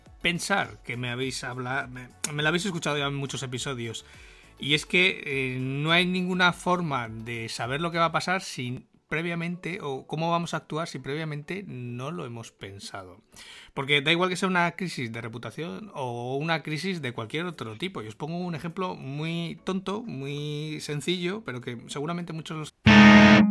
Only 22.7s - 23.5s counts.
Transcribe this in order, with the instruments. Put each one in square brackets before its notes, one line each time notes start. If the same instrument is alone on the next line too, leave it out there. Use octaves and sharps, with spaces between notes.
[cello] G#3 [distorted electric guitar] A3 D#4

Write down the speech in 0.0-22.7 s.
pensar que me habéis hablado, me, lo habéis escuchado ya en muchos episodios. Y es que eh, no hay ninguna forma de saber lo que va a pasar sin previamente o cómo vamos a actuar si previamente no lo hemos pensado. Porque da igual que sea una crisis de reputación o una crisis de cualquier otro tipo. Y os pongo un ejemplo muy tonto, muy sencillo, pero que seguramente muchos de los